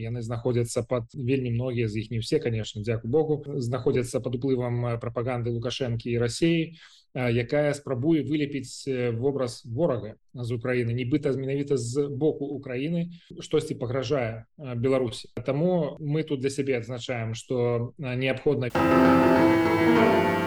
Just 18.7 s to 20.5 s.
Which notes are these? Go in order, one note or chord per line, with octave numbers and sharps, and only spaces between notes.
E2 C4
C3 F3
E2
C3 F3
A2
E3
A2
E3
A#3
G2 A3
F3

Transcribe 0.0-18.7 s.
яны знаходзяцца под вельмі многія з іх не все конечно дзяку Богу знаходзяцца под уплывам прапаганды лукашэнкі і Росіі якая спрабуе вылепіць вобраз ворага з Украіны нібыта менавіта з боку Украіны штосьці пагражае Беларусі. Таму мы тут для сябе адзначаем што неабходна